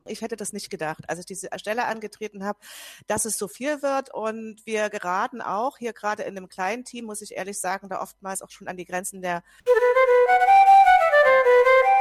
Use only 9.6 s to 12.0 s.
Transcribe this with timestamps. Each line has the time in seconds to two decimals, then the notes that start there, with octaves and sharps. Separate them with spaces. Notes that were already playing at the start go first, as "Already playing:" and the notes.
9.67 B4
9.75 A4
9.80 B4
9.94 C5
10.07 B4
10.27 F#5
10.40 F#5
10.47 G5
10.66 G5
10.85 F#5
10.99 E5
11.11 D5
11.25 C5
11.44 B4
11.64 C5
11.84 G5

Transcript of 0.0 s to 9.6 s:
Ich hätte das nicht gedacht, als ich diese Stelle angetreten habe, dass es so viel wird und wir geraten auch hier gerade in einem kleinen Team, muss ich ehrlich sagen, da oftmals auch schon an die Grenzen der